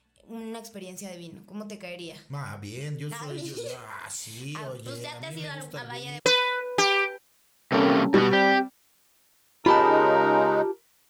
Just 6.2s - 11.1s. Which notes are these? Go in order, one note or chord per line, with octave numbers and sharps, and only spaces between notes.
B4
G4
C3 G3 A#3 C#4 A4 A#4
B2 G3 B3
C4 G4 D5 G5
C#3 G#3 D#4 F4 G4 A#4 A5 B5